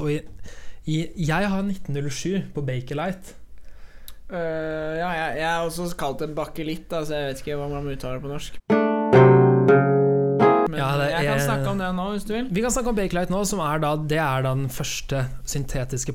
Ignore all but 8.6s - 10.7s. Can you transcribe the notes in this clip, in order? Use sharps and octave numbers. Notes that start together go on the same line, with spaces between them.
A3 D4
C3 F#3 C5 G5
C#3
A#3 C4 E4 G#4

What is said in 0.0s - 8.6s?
Og i, i, jeg har 1907 på Bakelite. Uh, ja, jeg, jeg har også kalt det bakelitt, så så jeg vet ikke hva man uttaler på norsk.